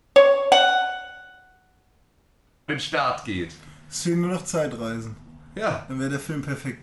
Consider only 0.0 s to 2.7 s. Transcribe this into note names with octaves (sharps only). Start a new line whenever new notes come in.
C#5
F#5